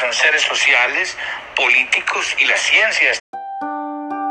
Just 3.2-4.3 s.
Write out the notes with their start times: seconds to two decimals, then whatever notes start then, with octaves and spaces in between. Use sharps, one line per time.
3.33 G5
3.61 D4
4.10 G4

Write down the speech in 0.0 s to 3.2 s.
son seres sociales, políticos y la ciencia es